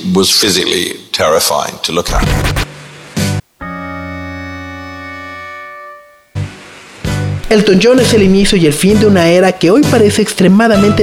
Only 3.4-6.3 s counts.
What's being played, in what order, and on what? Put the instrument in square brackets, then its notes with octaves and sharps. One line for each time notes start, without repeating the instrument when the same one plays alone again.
[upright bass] F2 [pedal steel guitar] C#4 D#5 [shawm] F#4 [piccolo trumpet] D5